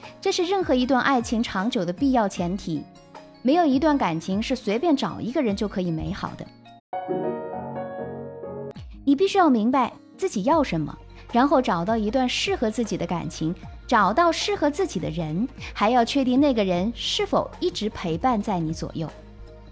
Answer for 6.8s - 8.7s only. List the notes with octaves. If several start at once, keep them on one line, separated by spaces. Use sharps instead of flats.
C#5 F#5
D#3 F#3 A#3
A#4 D#5
F#1 F#5
C#5 F#5
F#2 C#3 A#3 A#4 D#5
A#4
F#1 G#4 C#5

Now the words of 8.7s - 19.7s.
你必须要明白自己要什么，然后找到一段适合自己的感情，找到适合自己的人，还要确定那个人是否一直陪伴在你左右。